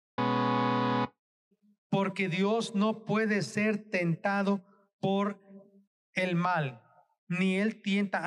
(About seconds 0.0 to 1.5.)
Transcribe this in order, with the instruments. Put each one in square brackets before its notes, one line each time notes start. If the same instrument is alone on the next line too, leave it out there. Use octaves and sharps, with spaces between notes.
[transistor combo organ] B2 G#3 B3 C#4